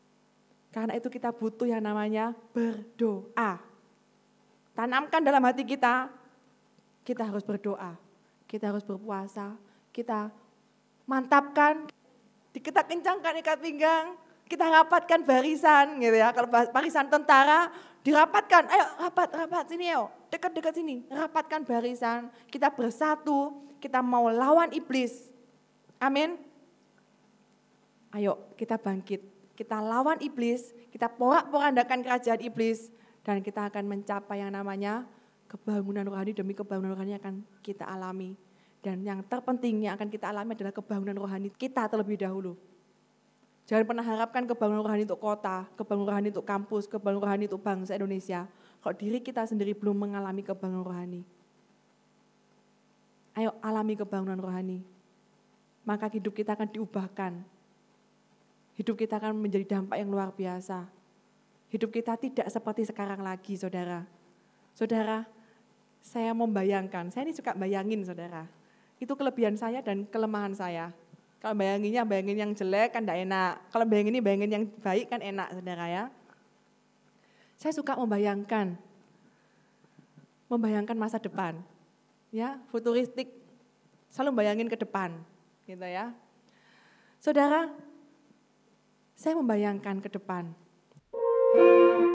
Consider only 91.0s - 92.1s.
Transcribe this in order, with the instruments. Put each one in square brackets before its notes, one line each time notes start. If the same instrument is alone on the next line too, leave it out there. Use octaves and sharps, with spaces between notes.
[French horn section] A#4 C5
[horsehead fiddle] A#3 F4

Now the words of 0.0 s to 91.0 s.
Karena itu kita butuh yang namanya berdoa. Tanamkan dalam hati kita, kita harus berdoa, kita harus berpuasa, kita mantapkan, kita kencangkan ikat pinggang, kita rapatkan barisan gitu ya. Kalau barisan tentara dirapatkan, ayo rapat, rapat sini yo, dekat-dekat sini, rapatkan barisan. Kita bersatu, kita mau lawan iblis. Amin. Ayo kita bangkit, kita lawan iblis, kita porak-porandakan kerajaan iblis, dan kita akan mencapai yang namanya kebangunan rohani demi kebangunan rohani akan kita alami. Dan yang terpenting yang akan kita alami adalah kebangunan rohani kita terlebih dahulu. Jangan pernah harapkan kebangunan rohani untuk kota, kebangunan rohani untuk kampus, kebangunan rohani untuk bangsa Indonesia. Kalau diri kita sendiri belum mengalami kebangunan rohani. Ayo alami kebangunan rohani maka hidup kita akan diubahkan. Hidup kita akan menjadi dampak yang luar biasa. Hidup kita tidak seperti sekarang lagi, saudara. Saudara, saya membayangkan, saya ini suka bayangin, saudara. Itu kelebihan saya dan kelemahan saya. Kalau bayanginnya, bayangin yang jelek kan tidak enak. Kalau bayangin ini, bayangin yang baik kan enak, saudara ya. Saya suka membayangkan, membayangkan masa depan. Ya, futuristik, selalu bayangin ke depan gitu ya. Saudara, saya membayangkan ke depan.